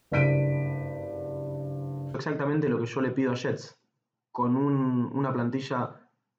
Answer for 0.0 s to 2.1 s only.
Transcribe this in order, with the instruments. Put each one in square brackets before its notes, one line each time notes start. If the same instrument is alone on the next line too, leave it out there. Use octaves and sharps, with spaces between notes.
[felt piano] F#1 G2 B6 D7 D#7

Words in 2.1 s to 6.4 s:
exactamente lo que yo le pido a Jets, con un- una plantilla